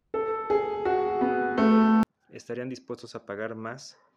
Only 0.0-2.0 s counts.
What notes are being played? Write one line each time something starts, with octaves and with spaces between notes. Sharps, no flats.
A4
G#4
F#4
B3
A3